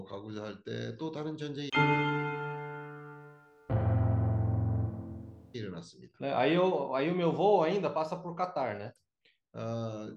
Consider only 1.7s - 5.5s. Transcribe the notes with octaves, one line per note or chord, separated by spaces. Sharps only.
D3 A5 F6 C7 D#7 G7
F2 A2 C3